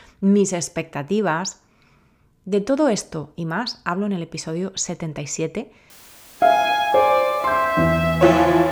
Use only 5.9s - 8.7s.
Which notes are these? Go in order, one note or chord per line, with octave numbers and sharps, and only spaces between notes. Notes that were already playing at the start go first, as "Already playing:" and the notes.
E5 F5 G#5
C5 D5
E5 C6 G6
E2
E3 F3 C#5